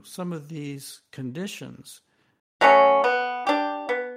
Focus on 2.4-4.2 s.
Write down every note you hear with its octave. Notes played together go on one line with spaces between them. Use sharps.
F#3 A3 C#4
B3
D4 G4
B3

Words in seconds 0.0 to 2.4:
some of these conditions,